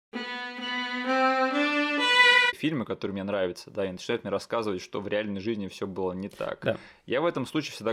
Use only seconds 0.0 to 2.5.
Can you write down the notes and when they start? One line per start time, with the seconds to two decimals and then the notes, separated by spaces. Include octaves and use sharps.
0.14 B3
0.60 B3
1.06 C4
1.53 D4
2.00 B4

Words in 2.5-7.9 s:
фильмы, которые мне нравятся, да, и начинают мне рассказывать, что в реальной жизни все было не так. Да. Я в этом случае всегда